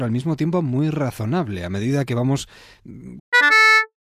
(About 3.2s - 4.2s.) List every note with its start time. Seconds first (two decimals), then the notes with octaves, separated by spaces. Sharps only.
3.33 B4
3.42 D4
3.50 A4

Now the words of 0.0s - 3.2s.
al mismo tiempo muy razonable, a medida que vamos mm,